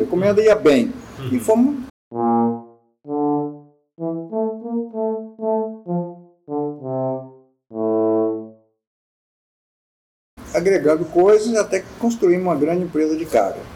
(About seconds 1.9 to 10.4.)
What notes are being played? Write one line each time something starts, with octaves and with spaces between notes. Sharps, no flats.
A#2
D3
E3
A3
A#3
A3
A3
F3
D3
C3
A2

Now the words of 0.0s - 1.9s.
A encomenda ia bem. E fomos